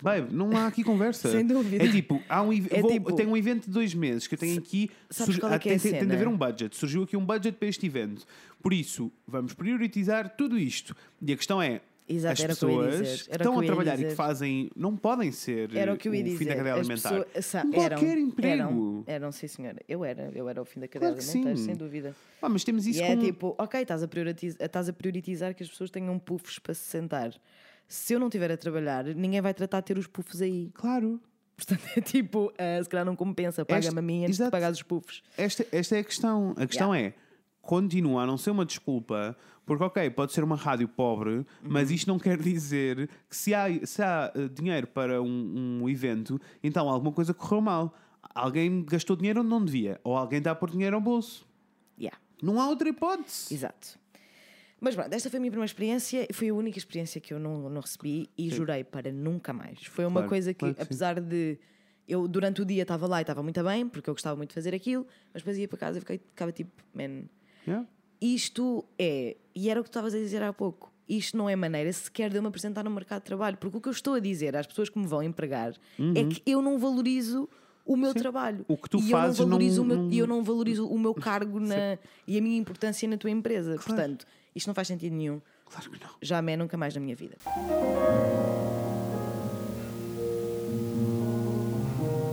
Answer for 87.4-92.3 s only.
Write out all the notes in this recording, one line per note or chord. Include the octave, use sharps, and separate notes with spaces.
G5
G3 F4 F5
D#4 D#5
G3 C4 C5
C#4 C#5
D#5
A#2 C#4 C#5
G3
G3
G3
G3 G#3 G#4
A#2
G#3
F3
F3 A#3 A#4
G#3
A#2
A#2
G#3
G#3
C3
D#3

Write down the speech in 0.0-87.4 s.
Babe, não há aqui conversa. Sem dúvida. É tipo, há um, É vou- tipo- tenho um evento de dois meses que eu tenho aqui. sabes é ah, que é tem, tem de haver um budget. Surgiu aqui um budget para este evento. Por isso, vamos priorizar tudo isto. E a questão é: Exato, As que pessoas que o estão que a trabalhar e que fazem não podem ser Era o que eu ia o dizer. fim da cadeia As alimentar. pessoas- eram, qualquer emprego. Eram, eram, sim, senhora. Eu era, eu era o fim da cadeia Claro que alimentar, sim. sem dúvida. Ah, mas temos isso e é como... tipo, ok, estás a, prioritizar, estás a prioritizar que as pessoas tenham puffs para se sentar. Se eu não estiver a trabalhar, ninguém vai tratar de ter os puffs aí. Claro. Portanto, é tipo, ah, se calhar não compensa, paga-me a mim antes de pagar os puffs. Esta, esta é a questão. A questão é continua a não ser uma desculpa, porque, ok, pode ser uma rádio pobre, mas Uhum. isto não quer dizer que se há, se há eh, dinheiro para um, um evento, então alguma coisa correu mal. Alguém gastou dinheiro onde não devia, ou alguém está a pôr dinheiro ao bolso. Yeah. Não há outra hipótese. Exato. Mas pronto, esta foi a minha primeira experiência e foi a única experiência que eu não, não recebi e jurei para nunca mais. Foi uma Claro, coisa que, claro que sim. apesar de. Eu durante o dia estava lá e estava muito bem, porque eu gostava muito de fazer aquilo, mas depois ia para casa e ficava tipo, man, Yeah. isto é, e era o que tu estavas a dizer há pouco, isto não é maneira sequer de eu me apresentar no mercado de trabalho, porque o que eu estou a dizer às pessoas que me vão empregar é que eu não valorizo o meu trabalho. Uhum. O que tu e fazes eu não valorizo não- o meu, não- e eu não valorizo o meu cargo na, e a minha importância na tua empresa. Portanto, isto não faz sentido nenhum. Claro que não. Jamais, nunca mais na minha vida.